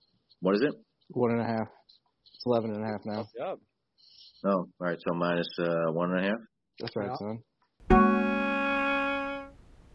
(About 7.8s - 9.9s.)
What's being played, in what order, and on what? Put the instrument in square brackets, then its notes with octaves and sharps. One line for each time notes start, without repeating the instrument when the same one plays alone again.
[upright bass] G#3 A#3 [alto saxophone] C#4 [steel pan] F#4